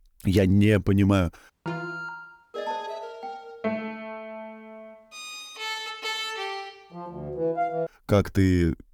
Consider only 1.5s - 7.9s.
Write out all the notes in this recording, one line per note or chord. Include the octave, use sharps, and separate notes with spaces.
E3 F4 A#5 F6
G#4 A#4 D5 D#5
C5 A5
E5
A#4
G5
A3
D#6
A4
A4
G4
F3
D2
E3
F5
E3